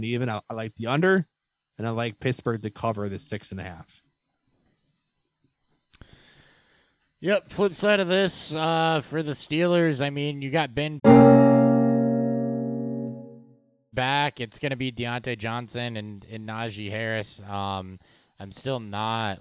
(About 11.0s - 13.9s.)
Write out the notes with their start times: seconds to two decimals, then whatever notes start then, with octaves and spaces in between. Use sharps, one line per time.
11.04 C3 A#3 C#4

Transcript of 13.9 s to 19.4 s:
back. It's going to be Diontae Johnson and, and Najee Harris. Um, I'm still not